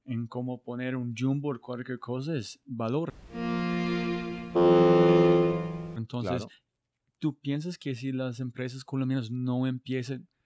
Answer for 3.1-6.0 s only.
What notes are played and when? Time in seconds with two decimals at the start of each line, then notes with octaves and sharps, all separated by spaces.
3.31 F3 A#3 F4
4.55 F2 E3 F#3 F4